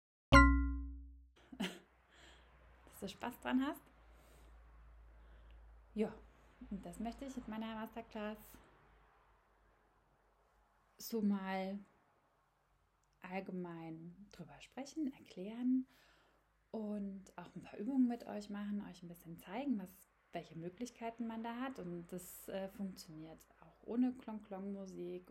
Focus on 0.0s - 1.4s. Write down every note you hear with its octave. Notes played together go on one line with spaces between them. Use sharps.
B1 C#4 C6 F6 B6